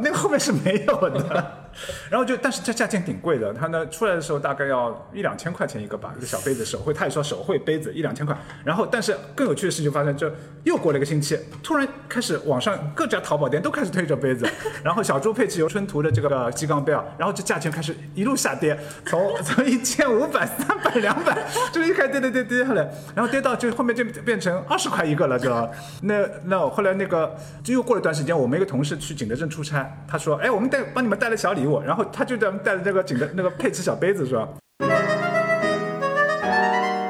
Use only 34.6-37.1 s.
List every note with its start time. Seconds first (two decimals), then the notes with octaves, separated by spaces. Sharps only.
34.80 C#3 E3 G3 C4 C#5
34.90 E5
34.94 D#5
35.08 D#5
35.21 F5
35.34 E5
35.48 E5
35.61 E3 G#3 B3 D#5
36.01 C#5
36.16 D5
36.28 D#5
36.42 G3 A#3 D#4 F#4 G#5
36.52 A5
36.62 A#5
36.72 B5
36.82 C6